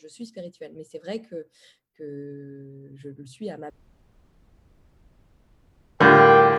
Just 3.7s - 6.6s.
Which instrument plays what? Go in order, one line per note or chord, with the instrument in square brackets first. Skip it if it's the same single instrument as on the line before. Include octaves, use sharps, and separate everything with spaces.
[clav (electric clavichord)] A2 [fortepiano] D3 G3 F4 [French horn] A#4 [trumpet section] G5 D6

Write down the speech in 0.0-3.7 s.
je suis spirituelle, mais c'est vrai que que je le suis à ma